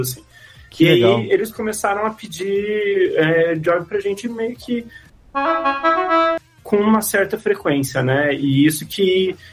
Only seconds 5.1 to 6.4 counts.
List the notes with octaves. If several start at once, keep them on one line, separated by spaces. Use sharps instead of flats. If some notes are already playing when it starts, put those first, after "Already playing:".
C#4
E4
C#4
E4
F#4
E4